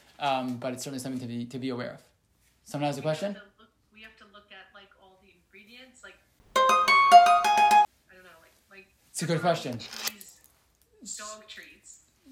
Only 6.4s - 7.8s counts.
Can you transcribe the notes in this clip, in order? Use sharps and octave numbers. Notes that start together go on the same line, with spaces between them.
C5
D#6
C#6
F5
D#6
G#5
G#5
G#5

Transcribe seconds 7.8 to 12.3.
I don't know, like like. It's a good question. These dog treats